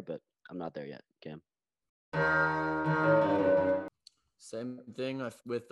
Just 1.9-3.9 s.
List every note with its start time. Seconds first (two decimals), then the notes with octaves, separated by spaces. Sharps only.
2.13 D#2 D#3
2.84 D#2 D#3
3.03 A2
3.21 G2
3.38 F#2
3.57 F#2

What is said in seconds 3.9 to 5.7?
Same thing with.